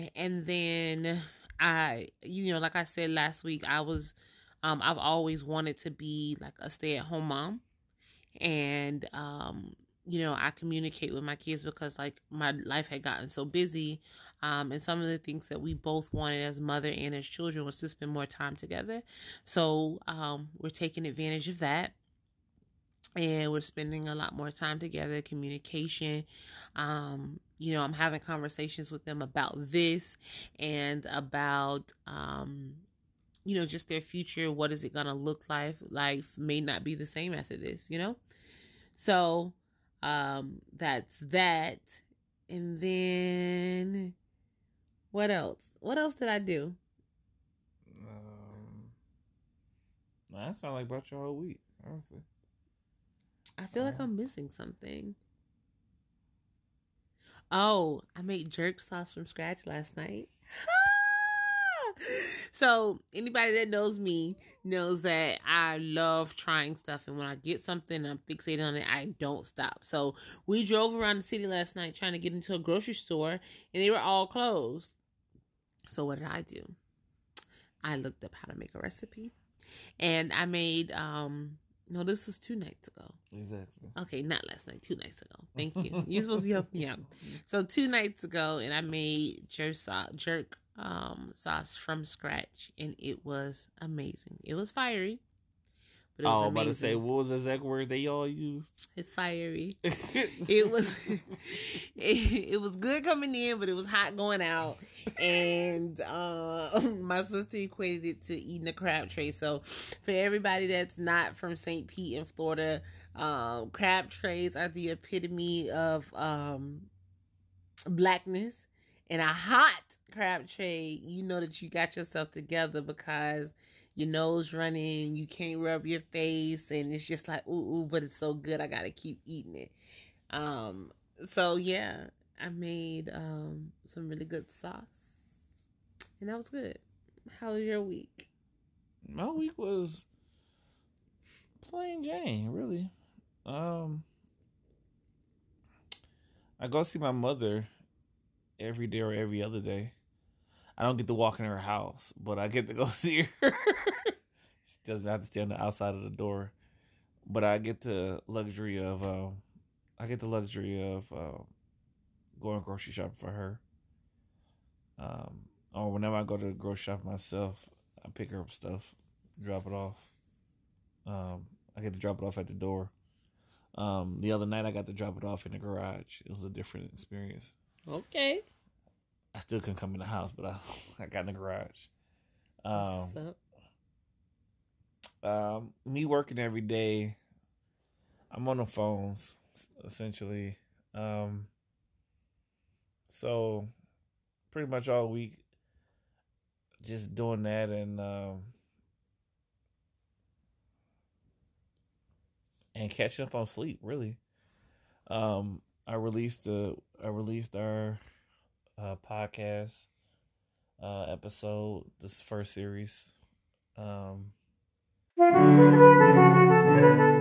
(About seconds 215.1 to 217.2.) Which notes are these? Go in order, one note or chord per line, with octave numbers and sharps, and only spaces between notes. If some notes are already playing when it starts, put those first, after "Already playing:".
F4
D3 F#3 F#4
B4
A4
B4
C#3 F3 A4
F#4
F#4
A4
B2 D3 A4
C#5
B4
A4